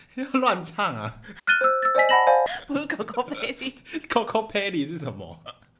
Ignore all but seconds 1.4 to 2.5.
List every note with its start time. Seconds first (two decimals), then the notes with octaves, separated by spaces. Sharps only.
1.47 F6 F#6 A6 D#7 G7
1.61 C5 E6
1.82 E6 A6
1.95 C5 D5 D#5 G#5 B6
2.09 F#5 A5 B5 A#6 E7 F#7
2.27 C5 D5 F5 G#5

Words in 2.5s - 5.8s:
不是 Coco Pelly，Coco Pelly 是什么？